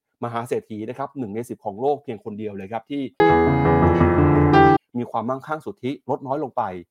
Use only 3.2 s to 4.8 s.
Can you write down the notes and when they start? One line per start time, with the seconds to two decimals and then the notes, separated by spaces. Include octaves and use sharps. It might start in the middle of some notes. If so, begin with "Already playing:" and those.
Already playing: E3 G#4
3.30 E2
3.47 C#3
3.65 E2
3.82 F2
4.00 F2
4.18 D3
4.35 D3
4.53 E3 G4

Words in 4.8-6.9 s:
มีความมั่งคั่งสุทธิลดน้อยลงไป